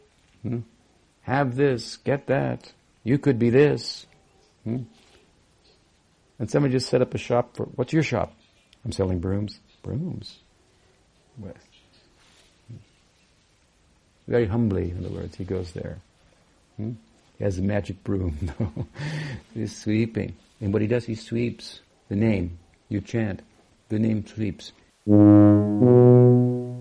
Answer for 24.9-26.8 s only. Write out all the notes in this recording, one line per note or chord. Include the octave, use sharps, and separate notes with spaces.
G#2
B2